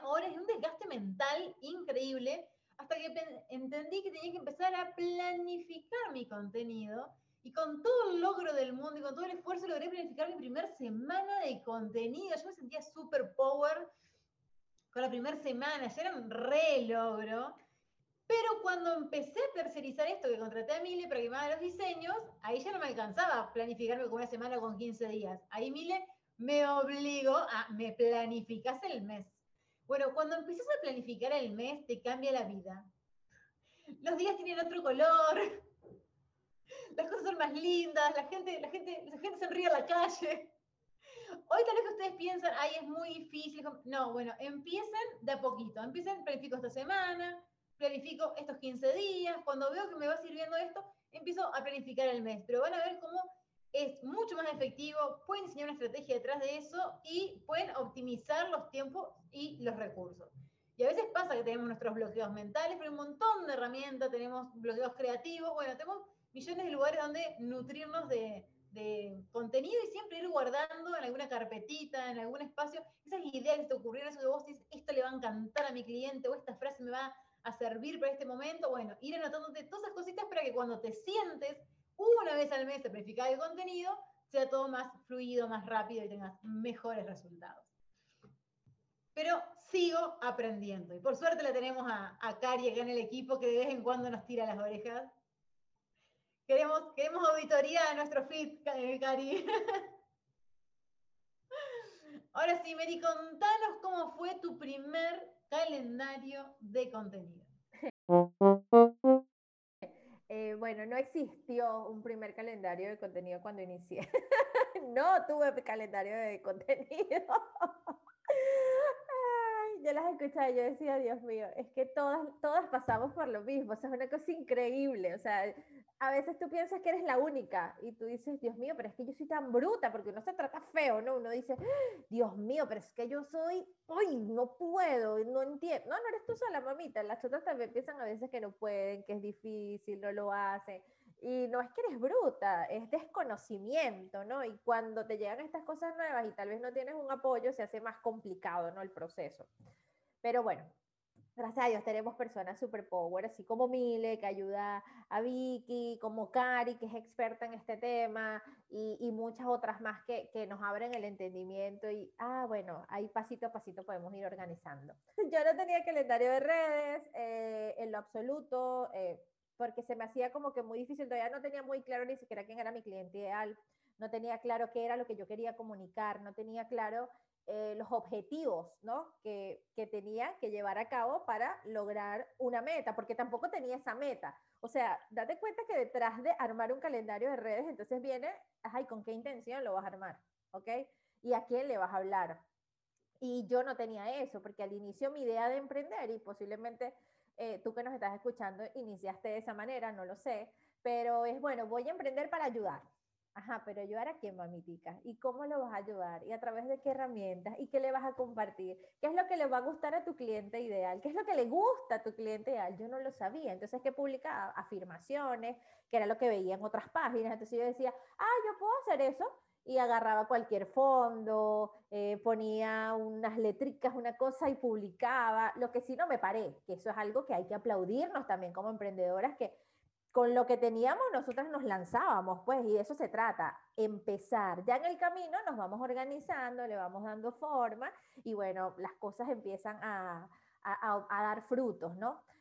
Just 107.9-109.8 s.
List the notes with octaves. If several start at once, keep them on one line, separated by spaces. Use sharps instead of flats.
F3
G3
A#3
C4